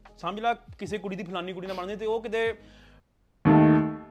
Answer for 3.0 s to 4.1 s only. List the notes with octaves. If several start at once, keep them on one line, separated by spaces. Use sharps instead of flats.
D#2 D#3 A3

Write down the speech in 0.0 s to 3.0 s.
ਸਮਝ ਲੈ ਕਿਸੇ ਕੁੜੀ ਦੀ ਫਲਾਨੀ ਕੁੜੀ ਨਾਲ ਬਣਦੀ ਤੇ ਉਹ ਕਿਤੇ